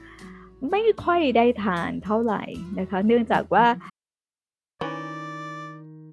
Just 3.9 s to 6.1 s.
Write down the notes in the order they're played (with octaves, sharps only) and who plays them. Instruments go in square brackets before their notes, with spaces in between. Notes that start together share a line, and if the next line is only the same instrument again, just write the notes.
[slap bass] D#3 [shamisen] E3 C#4 [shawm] D5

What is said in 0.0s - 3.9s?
ไม่ค่อยได้ทานเท่าไหร่นะคะ เนื่องจากว่า